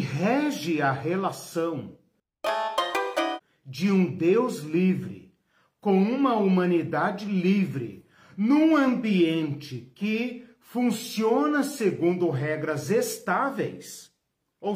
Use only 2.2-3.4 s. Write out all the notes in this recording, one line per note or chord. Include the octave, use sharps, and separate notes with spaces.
G#3 A3 D#5
F3 D#5 C6
G4 B4
D4 E4 D#5 F#5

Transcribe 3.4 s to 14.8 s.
de um Deus livre com uma humanidade livre, num ambiente que funciona segundo regras estáveis, ou